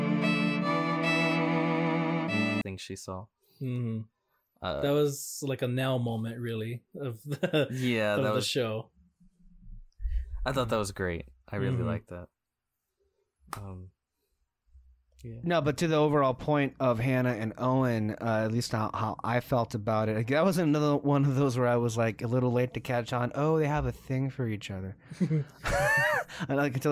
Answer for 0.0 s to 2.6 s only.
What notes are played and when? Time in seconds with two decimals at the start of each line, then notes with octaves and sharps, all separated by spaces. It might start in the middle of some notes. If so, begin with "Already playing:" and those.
Already playing: D3 F3 A3 D4
0.21 E5
0.63 E3 B3 D4 D5
1.04 E5
2.29 A2 G3 D4 E5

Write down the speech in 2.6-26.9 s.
thing she saw. hmm Uh, That was like a now moment, really, of the yeah, of that the was. show. I thought that was great. I really Mhm. liked that. Um, yeah. No, but to the overall point of Hannah and Owen, uh, at least how, how I felt about it, like, that was another one of those where I was like a little late to catch on. Oh, they have a thing for each other, and like until